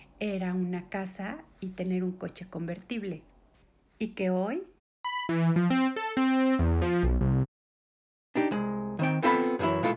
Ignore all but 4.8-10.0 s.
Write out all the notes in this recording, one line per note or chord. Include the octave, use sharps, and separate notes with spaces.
B5
E3
F3
C4
A4
C4
E2
F3
B1
C2
D4 D#4 G4
C2 G#3
D#3 C4 G5
B3 C4 F4 A4 E5 B5
F#2 C3 E3 F#3 E4
B2 G#3 A3 E4 F4 A4